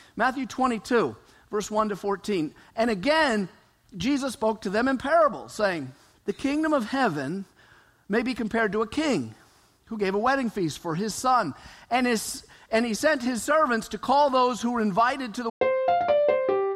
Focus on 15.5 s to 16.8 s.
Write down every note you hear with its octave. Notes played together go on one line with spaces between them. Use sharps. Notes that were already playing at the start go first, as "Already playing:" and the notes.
C5
F5
F5
D5
C5
G4